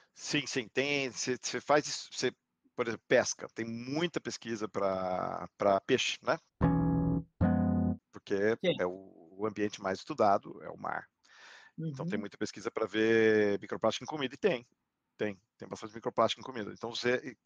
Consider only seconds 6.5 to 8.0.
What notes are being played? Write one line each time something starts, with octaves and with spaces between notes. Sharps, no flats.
D#1 B1 E3 C#4
F#2 F3 G#3 B3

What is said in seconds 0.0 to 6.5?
Sim, sim, tem. Você faz isso, você, por exemplo, pesca, tem muita pesquisa para peixe, né?